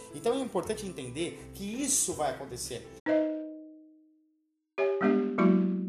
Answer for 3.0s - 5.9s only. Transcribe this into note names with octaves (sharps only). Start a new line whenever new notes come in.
D#4 B4 C5 D#5 E5
G4 C#5 E5 G#5
G3 G#3 B3 D4 G4 E5
F#3 G#3 A#3 E4 F#4 C#6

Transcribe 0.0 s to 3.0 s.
Então é importante entender que isso vai acontecer.